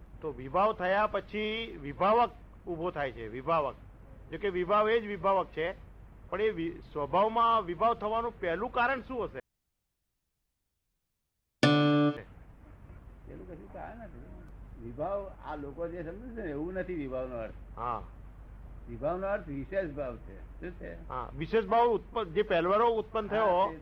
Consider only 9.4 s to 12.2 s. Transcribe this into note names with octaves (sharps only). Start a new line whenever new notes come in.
D3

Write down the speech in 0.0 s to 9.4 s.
તો વિભાવ થયા પછી વિભાવક ઊભો થાય છે વિભાવક. જો કે વિભાવ એ જ વિભાવક છે પણ એ સ્વભાવમાં વિભાવ થવાનું પહેલું કારણ શું હશે?